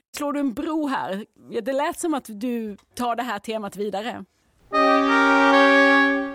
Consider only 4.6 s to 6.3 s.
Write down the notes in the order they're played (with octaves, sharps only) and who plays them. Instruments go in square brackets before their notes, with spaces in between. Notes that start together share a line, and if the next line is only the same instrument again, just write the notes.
[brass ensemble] C#4 G4 [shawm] D#5
[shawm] A#4
C#5